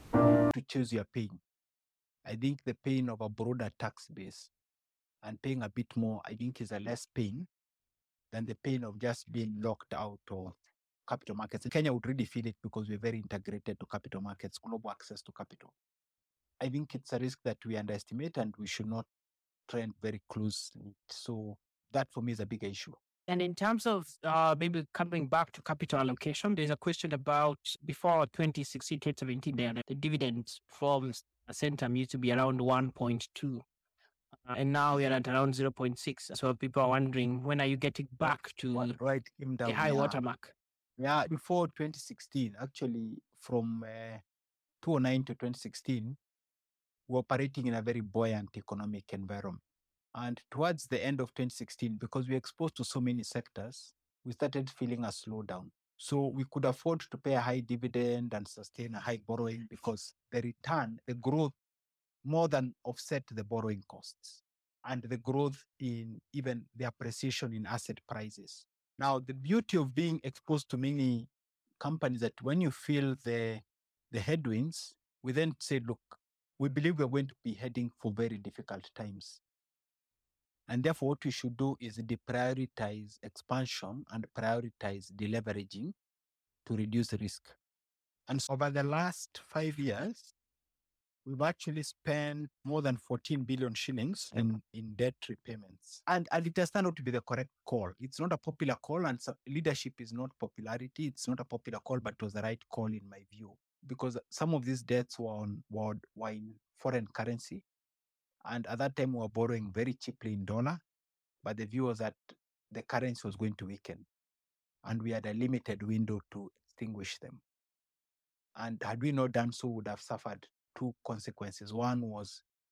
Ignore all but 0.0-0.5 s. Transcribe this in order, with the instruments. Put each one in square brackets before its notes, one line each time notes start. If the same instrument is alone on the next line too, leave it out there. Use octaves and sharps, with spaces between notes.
[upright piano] A#2 A#3 E4 A#4 [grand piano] D4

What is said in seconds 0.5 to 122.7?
to choose your pain. I think the pain of a broader tax base and paying a bit more, I think is a less pain than the pain of just being locked out of capital markets. Kenya would really feel it because we're very integrated to capital markets, global access to capital. I think it's a risk that we underestimate and we should not trend very closely. So that for me is a big issue. And in terms of uh, maybe coming back to capital allocation, there's a question about before 2016, 2017, the dividends from Centum used to be around 1.2. Uh, and now we're at around 0.6. So people are wondering, when are you getting back to right, down, the high yeah. watermark? Yeah, before 2016, actually from uh, 2009 to 2016, we're operating in a very buoyant economic environment. And towards the end of 2016, because we are exposed to so many sectors, we started feeling a slowdown. So we could afford to pay a high dividend and sustain a high borrowing because the return, the growth more than offset the borrowing costs and the growth in even the appreciation in asset prices. Now, the beauty of being exposed to many companies that when you feel the, the headwinds, we then say, look, we believe we're going to be heading for very difficult times. And therefore, what we should do is deprioritize expansion and prioritize deleveraging to reduce risk. And so over the last five years, we've actually spent more than 14 billion shillings in, in debt repayments. And, and it has turned out to be the correct call. It's not a popular call, and so leadership is not popularity. It's not a popular call, but it was the right call in my view. Because some of these debts were, on, were, were in foreign currency. And at that time, we were borrowing very cheaply in dollar. But the view was that the currency was going to weaken. And we had a limited window to extinguish them. And had we not done so, would have suffered two consequences. One was